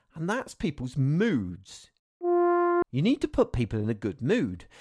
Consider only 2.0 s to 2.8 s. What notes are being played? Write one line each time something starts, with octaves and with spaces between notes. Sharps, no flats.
F4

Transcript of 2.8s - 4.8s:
You need to put people in a good mood.